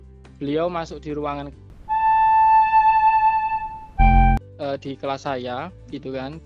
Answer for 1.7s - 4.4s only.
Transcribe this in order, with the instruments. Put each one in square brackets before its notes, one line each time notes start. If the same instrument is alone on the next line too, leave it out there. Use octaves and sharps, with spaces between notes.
[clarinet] A5
[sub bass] F1 [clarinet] G5